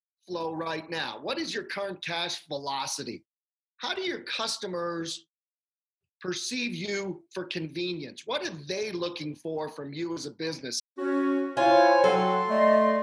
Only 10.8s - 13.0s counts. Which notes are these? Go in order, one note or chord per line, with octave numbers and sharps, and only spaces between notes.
C#4 F#4
E4 F4 C5 C#5 G#5
F#3 F#4 A4 G5 C6
A3 D5 D#5